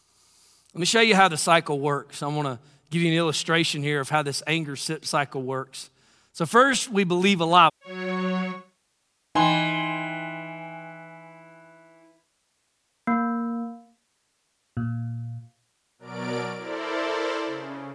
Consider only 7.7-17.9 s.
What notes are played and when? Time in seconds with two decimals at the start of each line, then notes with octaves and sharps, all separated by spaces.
7.80 F#3 C#5
9.35 E3 D#4 G5 G#5 C6
13.07 A#3
14.77 A#2
15.99 B2 F#3 A#4 D5 D7
16.58 E4 A4 A#4 C5 D5
17.46 C#3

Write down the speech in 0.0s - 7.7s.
Let me show you how the cycle works. I want to give you an illustration here of how this anger cycle works. So, first, we believe a lie.